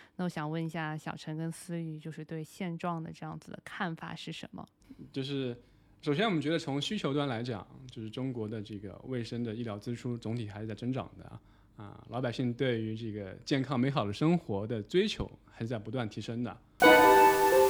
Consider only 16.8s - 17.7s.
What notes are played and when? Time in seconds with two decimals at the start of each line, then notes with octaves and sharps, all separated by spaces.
16.82 D#4 B4 F#5 A5
17.03 G4
17.52 C5